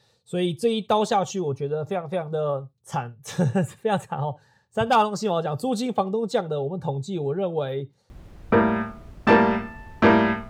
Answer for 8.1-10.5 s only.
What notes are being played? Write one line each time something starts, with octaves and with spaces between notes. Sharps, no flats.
A2 G3 A#3
A2 G3 A#3 A5
A2 G3 A#3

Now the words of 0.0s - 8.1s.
所以这一刀下去，我觉得非常非常的惨，非常惨哦。三大东西我要讲，租金房东降的，我们统计，我认为